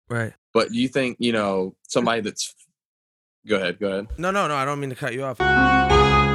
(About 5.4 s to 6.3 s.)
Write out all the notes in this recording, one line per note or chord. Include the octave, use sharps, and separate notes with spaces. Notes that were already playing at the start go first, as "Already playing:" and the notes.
Already playing: C#2 F#4
C4
C#2 G#4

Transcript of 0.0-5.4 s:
Right. But you think you know somebody that's go ahead, go ahead. No, no, no. I don't mean to cut you off.